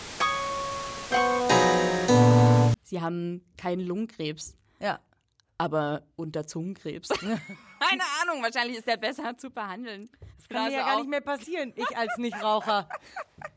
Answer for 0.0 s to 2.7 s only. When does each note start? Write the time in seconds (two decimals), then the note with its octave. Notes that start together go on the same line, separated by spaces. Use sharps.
0.20 C#5 C#6 D#6
1.12 B3 C5 F#5 C#6
1.50 F3 F#3 D#4 G#4 A#5 B5
2.08 A#2 D3 B3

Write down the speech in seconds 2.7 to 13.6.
Sie haben keinen Lungenkrebs, Ja. aber unter Zungenkrebs. keine Ahnung, wahrscheinlich ist der besser zu behandeln. Das Kann mir ja gar nicht mehr passieren, ich als Nichtraucher.